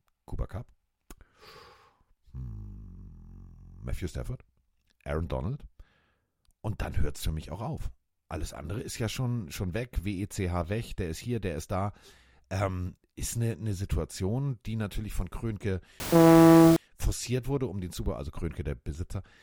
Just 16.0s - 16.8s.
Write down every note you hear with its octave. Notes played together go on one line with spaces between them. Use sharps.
E3